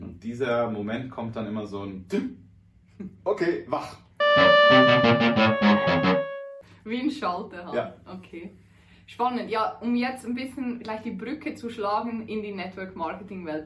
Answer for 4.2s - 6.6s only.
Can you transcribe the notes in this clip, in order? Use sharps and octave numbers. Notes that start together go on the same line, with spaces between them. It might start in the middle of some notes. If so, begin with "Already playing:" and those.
Already playing: D5
F#2
C3
B2
A#2
A#2
A2 C#5
G#2
F2
F#2